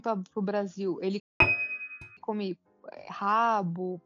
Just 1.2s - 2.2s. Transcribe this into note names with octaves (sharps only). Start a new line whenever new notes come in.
D#7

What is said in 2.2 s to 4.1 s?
come é, rabo,